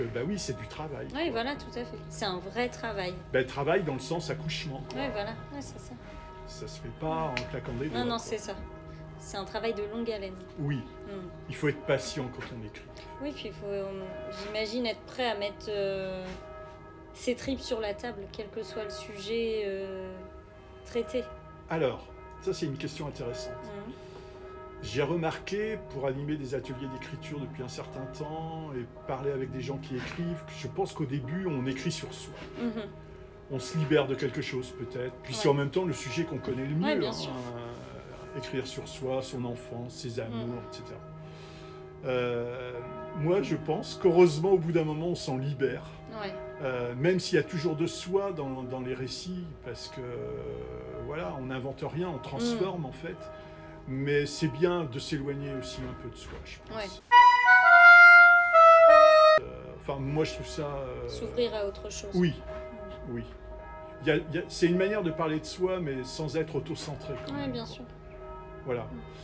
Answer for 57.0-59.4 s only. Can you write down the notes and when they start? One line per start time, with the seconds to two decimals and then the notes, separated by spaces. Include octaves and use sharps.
57.12 B5
57.47 F#5
57.65 F5
58.54 E5
58.89 D#5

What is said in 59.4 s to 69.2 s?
Euh, enfin, moi, je trouve ça. S'ouvrir à autre chose. Oui, mm. oui. c'est une manière de parler de soi, mais sans être auto-centré. Oui, bien sûr. Voilà.